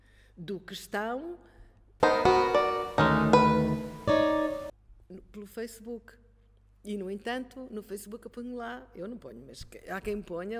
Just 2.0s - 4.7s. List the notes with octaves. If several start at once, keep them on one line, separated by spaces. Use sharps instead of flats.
B3 D#4 A#4 C5
B3 F#4 A#4
D5
D2 D#3 G#3 A3 C#4 D#4
B4
D#4 C#5 D5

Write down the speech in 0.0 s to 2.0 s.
do que estão